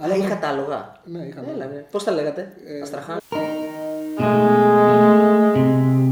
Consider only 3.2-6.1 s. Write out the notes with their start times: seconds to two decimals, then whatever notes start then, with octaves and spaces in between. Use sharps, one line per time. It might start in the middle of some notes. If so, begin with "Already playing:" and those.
3.32 D#4 A#4
4.20 B2 G#3 A3
4.89 A3
5.56 C3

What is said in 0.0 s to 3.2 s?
Αλλά είχα τα άλογα. Ναι, είχαμε. Έλα, ναι. Πώς τα λέγατε, Ε, Αστραχάν.